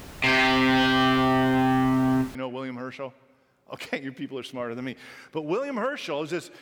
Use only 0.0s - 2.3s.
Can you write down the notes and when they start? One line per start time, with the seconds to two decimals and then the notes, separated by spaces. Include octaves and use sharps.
0.24 C3 G4